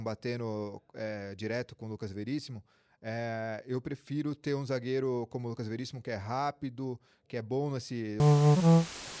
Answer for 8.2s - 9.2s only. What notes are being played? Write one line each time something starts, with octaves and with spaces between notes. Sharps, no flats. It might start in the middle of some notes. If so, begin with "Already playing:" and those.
Already playing: D3
F#3
E3